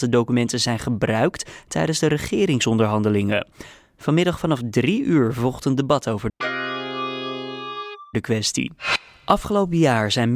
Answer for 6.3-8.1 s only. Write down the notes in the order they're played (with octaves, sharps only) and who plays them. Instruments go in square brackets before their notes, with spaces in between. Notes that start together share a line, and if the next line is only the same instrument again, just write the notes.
[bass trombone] C3 [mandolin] F4 D#5 F#6 [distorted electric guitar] G#4 [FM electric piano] D6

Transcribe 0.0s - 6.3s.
de documenten zijn gebruikt tijdens de regeringsonderhandelingen. Vanmiddag vanaf drie uur volgt een debat over